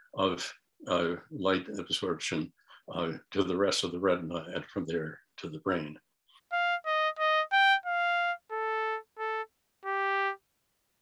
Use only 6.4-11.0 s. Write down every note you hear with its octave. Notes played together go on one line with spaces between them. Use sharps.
F5
D#5
D#5
G5
F5
A4
A4
G4